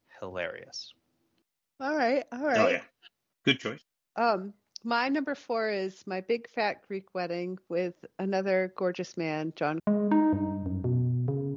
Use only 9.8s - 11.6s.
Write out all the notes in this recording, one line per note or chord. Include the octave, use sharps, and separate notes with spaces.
G#3
D#4
G2
F#2
B2
C#3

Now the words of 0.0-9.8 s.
hilarious. All right, all right. Oh yeah, good choice. Um, my number four is my big fat Greek wedding with another gorgeous man, John